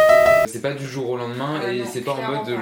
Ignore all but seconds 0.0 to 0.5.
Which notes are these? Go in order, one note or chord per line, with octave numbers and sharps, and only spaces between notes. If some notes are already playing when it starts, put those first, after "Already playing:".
Already playing: D#5
E5
E5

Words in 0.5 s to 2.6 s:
c'est pas du jour au lendemain Ah et c'est pas en mode pas.